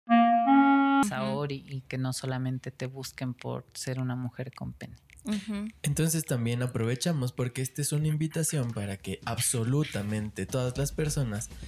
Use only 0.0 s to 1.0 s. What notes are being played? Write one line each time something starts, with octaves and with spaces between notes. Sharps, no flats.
A#3
C#4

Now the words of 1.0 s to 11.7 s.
Saori y que no solamente te busquen por ser una mujer con pene. Entonces también aprovechamos porque esta es una invitación para que absolutamente todas las personas